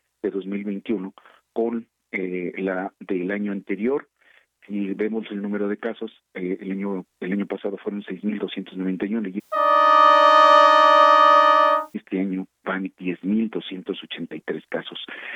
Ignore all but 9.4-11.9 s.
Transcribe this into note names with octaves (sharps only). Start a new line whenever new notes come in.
D4 D#4 D5 D#5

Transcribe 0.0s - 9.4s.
de 2021 con eh, la del año anterior si vemos el número de casos, eh, el año el año pasado fueron 6.291 y